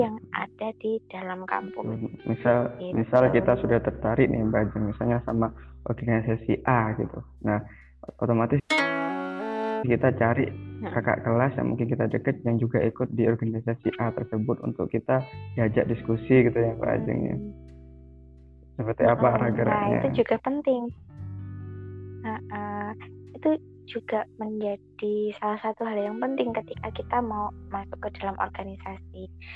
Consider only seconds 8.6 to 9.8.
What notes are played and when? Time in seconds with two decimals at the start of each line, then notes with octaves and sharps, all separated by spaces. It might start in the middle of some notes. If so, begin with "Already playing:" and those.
8.70 D#4
8.78 E3 C#4
9.09 F#3
9.40 A3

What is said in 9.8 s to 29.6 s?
kita cari nah. kakak kelas yang mungkin kita deket yang juga ikut di organisasi A tersebut untuk kita diajak diskusi gitu ya Pak Ajeng ya. Seperti apa arah geraknya? Nah, itu juga penting. Nah, uh, itu juga menjadi salah satu hal yang penting ketika kita mau masuk ke dalam organisasi.